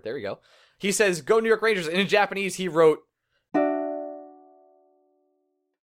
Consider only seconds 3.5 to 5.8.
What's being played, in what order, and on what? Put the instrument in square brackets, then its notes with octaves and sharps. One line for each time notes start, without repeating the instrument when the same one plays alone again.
[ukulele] D4 F#4 D5 E5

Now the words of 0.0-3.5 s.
There you go. He says, "Go New York Rangers." And in Japanese, he wrote,